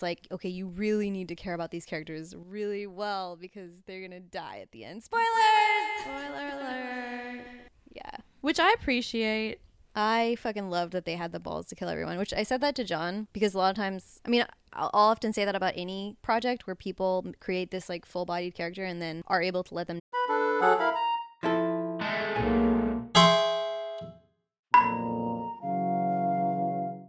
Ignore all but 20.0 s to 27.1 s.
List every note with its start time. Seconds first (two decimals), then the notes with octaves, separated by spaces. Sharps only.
20.14 B4 B5
20.29 D4 A4 B4
20.61 F#3 G#4 A4 F#5
20.79 E4 A#4 F5 B5
20.95 A#5
21.43 F3 E4 A4
22.01 G#3 A3
22.36 B1 A#3 G#5
23.15 G#4 E5 G5 C6 C#6
24.74 B1 F2 A#2 A#5 B5
25.62 C#3 E3 F#3 F5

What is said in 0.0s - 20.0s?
like, okay, you really need to care about these characters really well because they're going to die at the end. Spoilers! spoiler alert Yeah. Which i appreciate. I fucking loved that they had the balls to kill everyone, which I said that to John because a lot of times, I mean, I'll often say that about any project where people create this like full-bodied character and then are able to let them